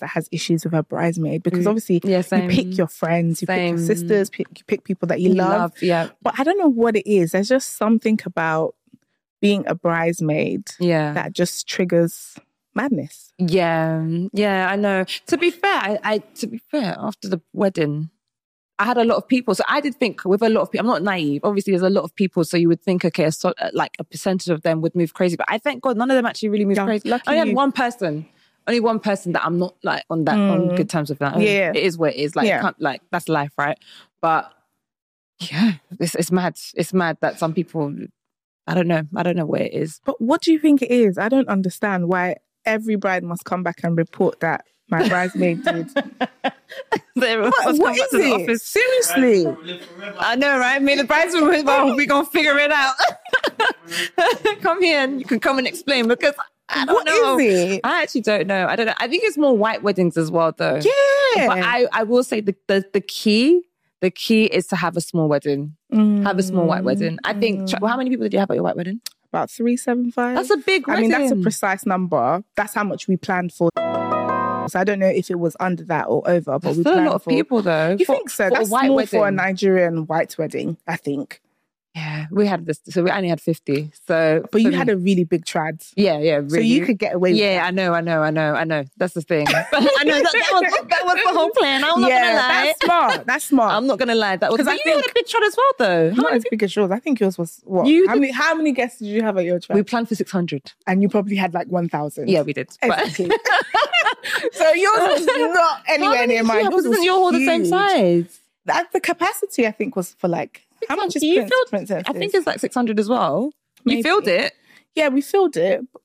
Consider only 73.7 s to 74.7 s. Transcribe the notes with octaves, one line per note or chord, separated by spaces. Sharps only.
A2 F#3 B3 E4 E5
E5
D#5
C5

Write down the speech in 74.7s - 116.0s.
So I don't know if it was under that or over, but That's we still a planned lot of for. people, though. You for- think so? That's white small for a. Nigerian white wedding, I think. Yeah, we had this. So we only had 50. So, But you had a really big trad. yeah, yeah, really. So you could get away with Yeah, I know, I know, I know, I know. That's the thing. I know that, that, was, that was the whole plan. I'm not yeah, gonna lie. that's smart. That's smart. I'm not gonna lie. That was 'Cause I you had a big shot as well, though. How not many as big as yours. I think yours was what? You how did- many how many guests did you have at your trad? We planned for 600. and you probably had like one thousand. Yeah, we did. But Exactly. so yours was not anywhere near mine. have? Yours Wasn't was your hall the same size? That the capacity I think was for like how much is you Prince, filled, Princess? I think it's like 600 as well. Maybe. You filled it. yeah, we filled it.